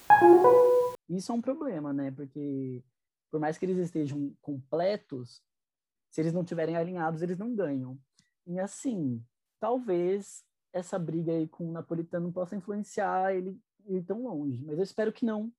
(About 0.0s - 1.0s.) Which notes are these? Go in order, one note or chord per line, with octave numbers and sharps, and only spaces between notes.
G#5
F4
F#4
B4